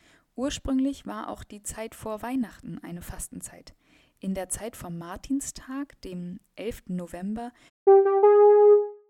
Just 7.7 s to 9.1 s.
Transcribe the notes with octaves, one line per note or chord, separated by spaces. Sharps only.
G4
G4
G#4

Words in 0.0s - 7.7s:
Ursprünglich war auch die Zeit vor Weihnachten eine Fastenzeit. In der Zeit vom Martinstag, dem 11. November,